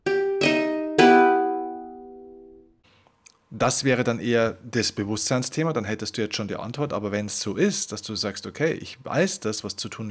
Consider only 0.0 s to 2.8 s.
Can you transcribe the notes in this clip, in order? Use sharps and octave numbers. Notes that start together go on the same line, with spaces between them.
G4
D#4 D#5 E5
B3 E4 G4 B4